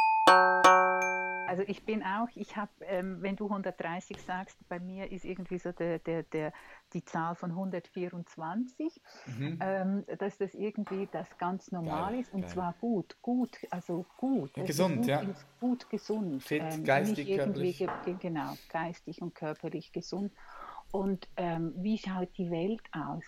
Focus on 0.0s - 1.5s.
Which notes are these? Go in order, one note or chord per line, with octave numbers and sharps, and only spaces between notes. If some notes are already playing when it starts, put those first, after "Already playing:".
Already playing: A5
F#3 G6
F#3 D7
D7